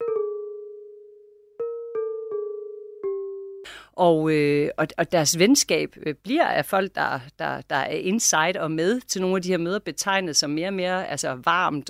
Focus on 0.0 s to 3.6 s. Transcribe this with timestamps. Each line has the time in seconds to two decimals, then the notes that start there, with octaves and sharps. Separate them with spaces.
0.01 A#4
0.08 A4
0.16 G#4
1.60 A#4
1.95 A4
2.31 G#4
3.04 G4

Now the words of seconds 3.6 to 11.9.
Og, øh, og, og deres venskab øh, bliver af folk, der, der, der er inside og med til nogle af de her møder, betegnet som mere og mere altså varmt